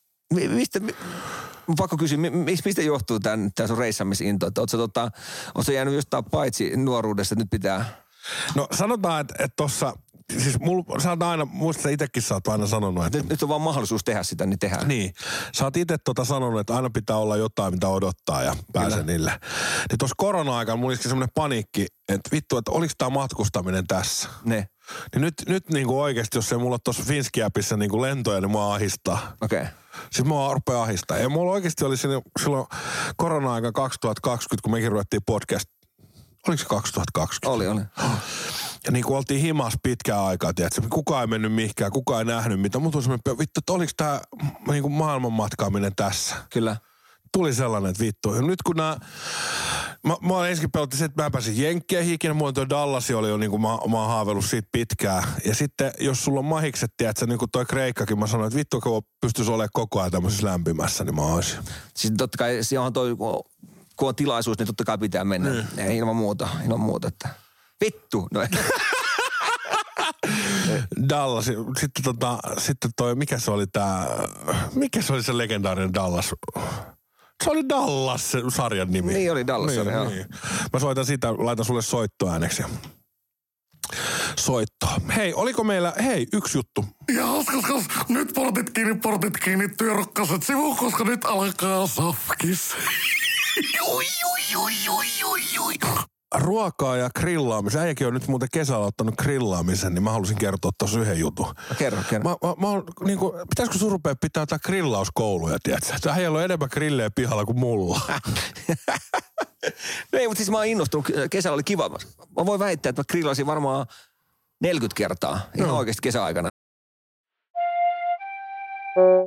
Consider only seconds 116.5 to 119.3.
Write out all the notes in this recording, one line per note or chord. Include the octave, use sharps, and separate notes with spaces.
F5
G5
F#3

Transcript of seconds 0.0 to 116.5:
Mi- mistä, mi- pakko kysyä, mi- mis- mistä johtuu tämän, tämän sun reissaamisinto? Että ootko, tota, ootko jäänyt jostain paitsi nuoruudesta, että nyt pitää... No sanotaan, että, että tossa, siis mulla, sä oot aina, muista sä itekin sä oot aina sanonut, että Nyt, nyt on vaan mahdollisuus tehdä sitä, niin tehdään. Niin. Sä oot itse tota sanonut, että aina pitää olla jotain, mitä odottaa ja pääsee niille. Niin tuossa korona-aikana mulla oli semmoinen paniikki, että vittu, että oliko tämä matkustaminen tässä? Ne, Niin nyt, nyt niinku oikeasti, jos ei mulla ole tuossa Finski-appissa niinku lentoja, niin mua ahistaa. okei. Okay. Sitten mua rupeaa ahistaa. Ja mulla oikeasti oli siinä, silloin korona-aika 2020, kun mekin ruvettiin podcast. Oliko se 2020? Oli, oli. Ja niin kuin oltiin himas pitkään aikaa, tiedätkö? Kukaan ei mennyt mihinkään, kukaan ei nähnyt mitä. Mutta semmoinen, vittu, että oliko tämä niin kuin maailmanmatkaaminen tässä? Kyllä. Tuli sellainen, että vittu. Ja nyt kun nämä... Mä, mä olen ensin pelotti se, että mä pääsin Jenkkeihin ikinä. Mulla tuo Dallasi oli jo niin kuin mä, mä oon haaveillut siitä pitkään. Ja sitten jos sulla on mahikset, tiedätkö, niin kuin toi Kreikkakin, mä sanoin, että vittu, kun pystyisi olemaan koko ajan tämmöisessä lämpimässä, niin mä olisin. Siis totta kai, se onhan toi, kun on, tilaisuus, niin totta kai pitää mennä. Niin. Ei ilman muuta, ilman muuta. Että. Vittu! No, Dallas, sitten, tota, sitten toi, mikä se oli tää, mikä se oli se legendaarinen Dallas? Se oli Dallas se sarjan nimi. Niin oli Dallas, niin, joo. niin. Mä soitan sitä, laitan sulle soittoääneksi. Soittoa. Hei, oliko meillä, hei, yksi juttu. Ja kas, nyt portit kiinni, portit kiinni, työrokkaset sivuun, koska nyt alkaa safkis. Ui, ui, ui, ui, ui, ui. Ruokaa ja grillaamisen. Äijäkin on nyt muuten kesällä ottanut grillaamisen, niin mä halusin kertoa tuossa yhden jutun. kerro, kerro. Mä, mä, mä oon, niin kuin, pitäisikö sun rupea pitää jotain grillauskouluja, tiedätkö? Äijällä on enemmän grillejä pihalla kuin mulla. No ei, mutta siis mä oon innostunut. Kesällä oli kiva. Mä voin väittää, että mä grillasin varmaan 40 kertaa ihan Joo. oikeasti kesäaikana.